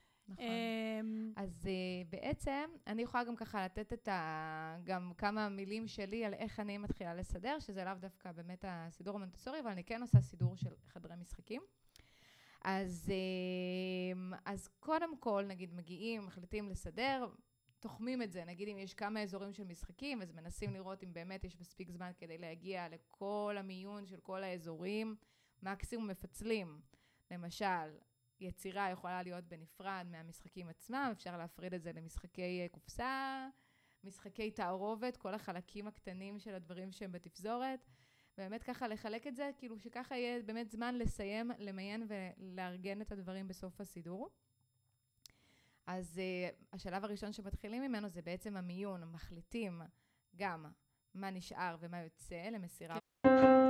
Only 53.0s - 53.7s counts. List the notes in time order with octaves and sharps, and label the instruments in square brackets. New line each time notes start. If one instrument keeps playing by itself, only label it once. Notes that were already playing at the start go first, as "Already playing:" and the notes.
[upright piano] C4
C4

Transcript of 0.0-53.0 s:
נכון. אמ, אז uh, בעצם, אני יכולה גם ככה לתת את ה... גם כמה מילים שלי על איך אני מתחילה לסדר, שזה לאו דווקא באמת הסידור המונטסורי, אבל אני כן עושה סידור של חדרי משחקים. אז, uh, אז קודם כל, נגיד, מגיעים, מחליטים לסדר, תוחמים את זה. נגיד, אם יש כמה אזורים של משחקים, אז מנסים לראות אם באמת יש מספיק זמן כדי להגיע לכל המיון של כל האזורים. מקסימום מפצלים. למשל, יצירה יכולה להיות בנפרד מהמשחקים עצמם, אפשר להפריד את זה למשחקי אה, קופסה, משחקי תערובת, כל החלקים הקטנים של הדברים שהם בתפזורת. באמת ככה לחלק את זה, כאילו שככה יהיה באמת זמן לסיים, למיין ולארגן את הדברים בסוף הסידור. אז uh, השלב הראשון שמתחילים ממנו זה בעצם המיון. מחליטים גם מה נשאר ומה יוצא למסירה כן.